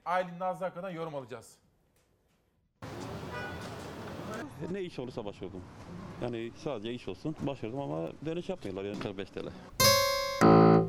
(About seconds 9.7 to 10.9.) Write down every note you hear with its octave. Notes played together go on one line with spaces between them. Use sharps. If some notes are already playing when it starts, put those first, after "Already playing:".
C5 C#5
A1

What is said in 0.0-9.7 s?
Aylin Nazlı Hakan'dan yorum alacağız. Ne iş olursa başvurdum. Yani sadece iş olsun başvurdum ama dönüş yapmıyorlar yani 45 TL